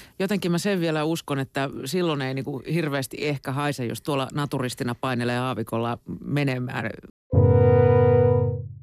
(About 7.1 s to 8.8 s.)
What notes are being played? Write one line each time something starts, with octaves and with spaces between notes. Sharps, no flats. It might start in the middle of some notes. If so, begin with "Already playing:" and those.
F#2 A2 C#3 B3 A#4 B4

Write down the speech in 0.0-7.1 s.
Jotenkin mä sen vielä uskon, että silloin ei niinku hirveästi ehkä haise, jos tuolla naturistina painelee aavikolla menemään.